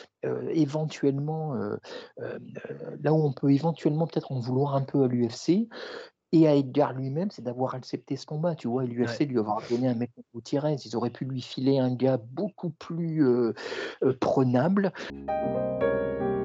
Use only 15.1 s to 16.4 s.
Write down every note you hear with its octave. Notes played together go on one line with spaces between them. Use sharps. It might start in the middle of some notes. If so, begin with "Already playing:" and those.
Already playing: C#2
D#5 G5
C3 G3 A#3
C5 D#5
C#2 A#4 C#5
C3 G3 A#3 G4